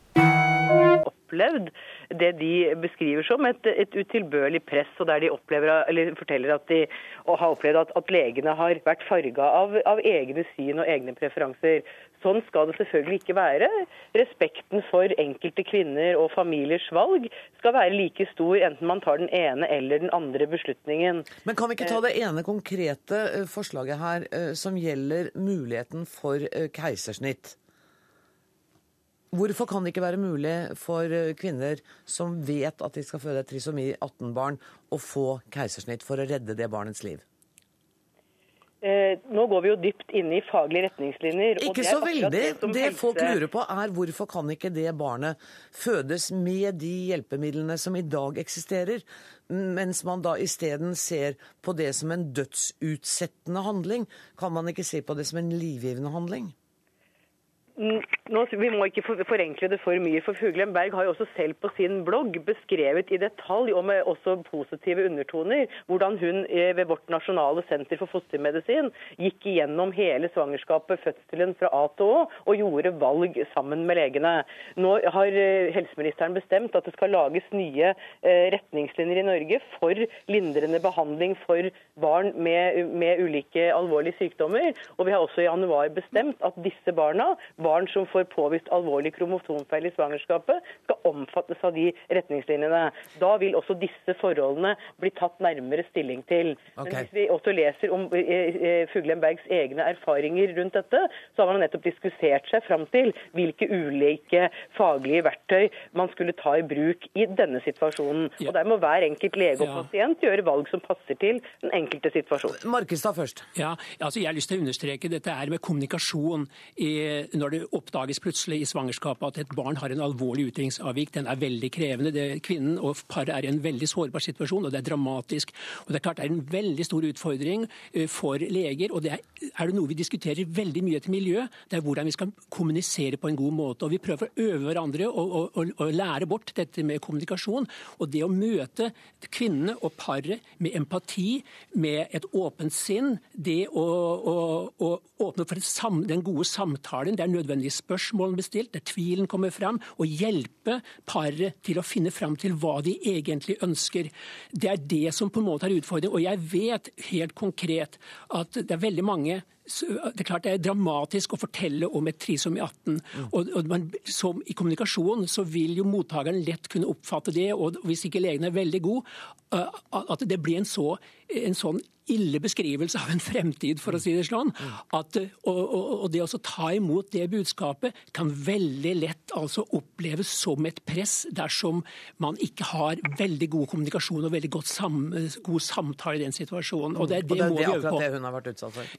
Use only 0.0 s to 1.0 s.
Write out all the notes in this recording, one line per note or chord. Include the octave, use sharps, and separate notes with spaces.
D#3 E3 E4 F#5
F4 D#5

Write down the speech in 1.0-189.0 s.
opplevd det de beskriver som et, et utilbørlig press, og der de opplever, forteller at de har opplevd at, at legene har vært farga av, av, egne syn og egne preferanser. Sånn skal det selvfølgelig ikke være. Respekten for enkelte kvinner og familiers valg skal være like stor enten man tar den ene eller den andre beslutningen. Men kan vi ikke ta det ene konkrete eh, forslaget her eh, som gjelder muligheten for eh, keisersnitt? Hvorfor kan det ikke være mulig for kvinner som vet at de skal føde et trisomi 18-barn, å få keisersnitt for å redde det barnets liv? Eh, nå går vi jo dypt inn i faglige retningslinjer. Ikke så veldig. Det, det folk lurer på er hvorfor kan ikke det barnet fødes med de hjelpemidlene som i dag eksisterer, mens man da isteden ser på det som en dødsutsettende handling? Kan man ikke se på det som en livgivende handling? Nå, Vi må ikke forenkle det for mye. for Fuglem Berg har jo også selv på sin blogg beskrevet i detalj, og med også positive undertoner, hvordan hun eh, ved vårt nasjonale senter for fostermedisin gikk igjennom hele svangerskapet, fødselen fra A til Å, og gjorde valg sammen med legene. Nå har eh, helseministeren bestemt at det skal lages nye eh, retningslinjer i Norge for lindrende behandling for barn med, med ulike alvorlige sykdommer. Og vi har også i januar bestemt at disse barna barn som får påvist alvorlig kromosomfeil i svangerskapet, skal omfattes av de retningslinjene. Da vil også disse forholdene bli tatt nærmere stilling til. Okay. Men hvis vi også leser om eh, eh, Fuglem Bergs egne erfaringer rundt dette, så har man nettopp diskutert seg fram til hvilke ulike faglige verktøy man skulle ta i bruk i denne situasjonen. Og Der må hver enkelt lege og pasient gjøre valg som passer til den enkelte situasjon. Markestad først. Ja, altså Jeg har lyst til å understreke dette er med kommunikasjon. når det det oppdages plutselig i svangerskapet at et barn har en alvorlig utviklingsavvik. Den er veldig krevende. Det, kvinnen og paret er i en veldig sårbar situasjon, og det er dramatisk. Og Det er klart det er en veldig stor utfordring eh, for leger. og det er, er, det noe vi diskuterer veldig mye etter miljø, det er hvordan vi skal kommunisere på en god måte. og Vi prøver å øve hverandre og, og, og, og lære bort dette med kommunikasjon. Og det å møte kvinnene og paret med empati, med et åpent sinn, det å, å åpne for den gode samtalen, det er nødvendig nødvendige spørsmålene bestilt, der tvilen kommer fram, og hjelpe paret til å finne fram til hva de egentlig ønsker. Det er det som på en måte er utfordringen. Og jeg vet helt konkret at det er veldig mange det er klart det er dramatisk å fortelle om et trisomi 18. Mm. Og, og man, som, I kommunikasjon så vil jo mottakeren lett kunne oppfatte det, og hvis ikke legen er veldig god, at det blir en, så, en sånn ille beskrivelse av en fremtid, for å si det sånn. At, og, og, og, det å ta imot det budskapet kan veldig lett altså oppleves som et press dersom man ikke har veldig god kommunikasjon og veldig sam, god samtale i den situasjonen. Og det, det, og det er det, akkurat det hun har vært utsatt for.